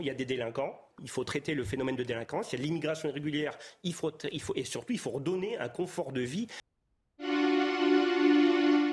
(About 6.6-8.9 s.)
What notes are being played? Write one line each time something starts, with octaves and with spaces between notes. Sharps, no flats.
D4 F4 F#4 F#5